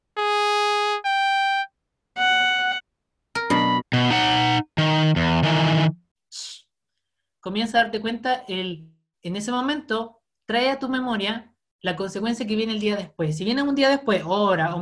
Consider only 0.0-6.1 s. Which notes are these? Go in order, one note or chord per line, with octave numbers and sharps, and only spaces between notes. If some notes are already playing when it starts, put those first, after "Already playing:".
G#4
G5
F#5
A#4
B2 F#3 D4 B5 A#6
B2
D#4 F#5
D#3
E2
D#3 E3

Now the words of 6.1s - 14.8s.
shh? Comienza a darte cuenta, el, en ese momento, trae a tu memoria la consecuencia que viene el día después. Si viene un día después, hora o